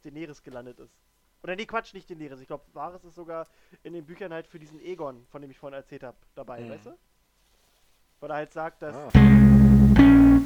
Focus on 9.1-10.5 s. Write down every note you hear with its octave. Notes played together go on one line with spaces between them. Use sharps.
C2 G#3
A#1 C#4